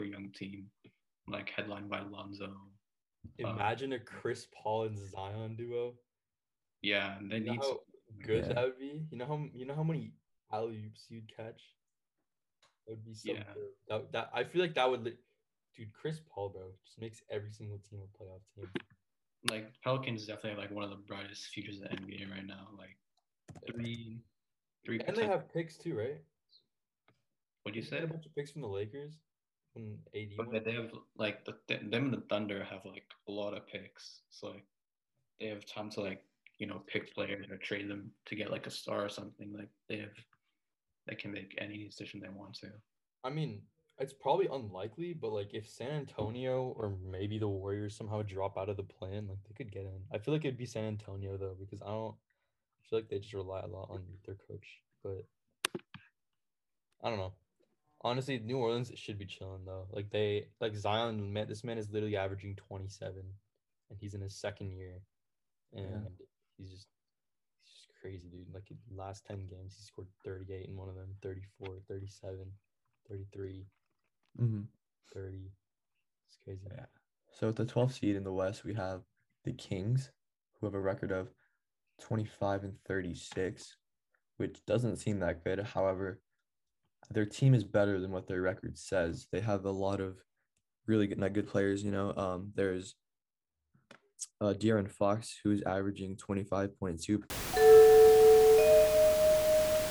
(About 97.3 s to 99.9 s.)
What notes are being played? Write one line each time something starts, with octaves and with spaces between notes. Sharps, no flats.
A4 F#5
D#5